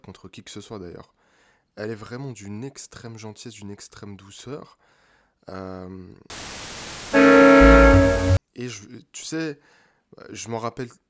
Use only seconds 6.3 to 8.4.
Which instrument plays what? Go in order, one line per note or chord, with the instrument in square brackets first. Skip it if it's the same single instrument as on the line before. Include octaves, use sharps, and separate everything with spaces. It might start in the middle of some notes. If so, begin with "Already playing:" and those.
[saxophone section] D#3 A3 C#4
[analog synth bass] A1
F#2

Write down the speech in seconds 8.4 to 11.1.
et tu sais, je m'en rappelle